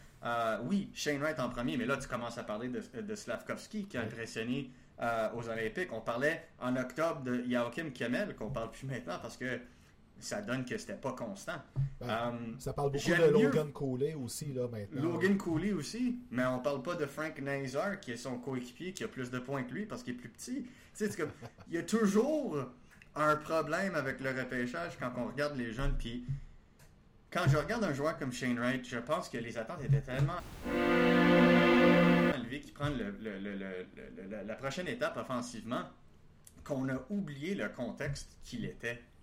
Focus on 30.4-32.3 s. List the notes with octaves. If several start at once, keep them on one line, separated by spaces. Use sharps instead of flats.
F3 B3 D4